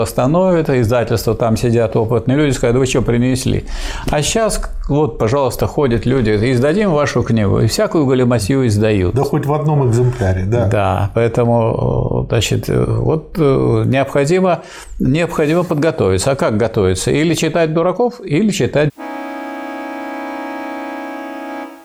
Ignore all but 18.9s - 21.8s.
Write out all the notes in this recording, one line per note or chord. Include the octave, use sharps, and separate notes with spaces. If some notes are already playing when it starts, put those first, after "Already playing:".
B3 C#4 D#4 E4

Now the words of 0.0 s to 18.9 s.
остановят, издательство, там сидят опытные люди, скажут, вы что принесли? А сейчас, вот, пожалуйста, ходят люди, издадим вашу книгу, и всякую галиматью издают. Да хоть в одном экземпляре, да. Да, поэтому, значит, вот э, необходимо, необходимо подготовиться. А как готовиться? Или читать дураков, или читать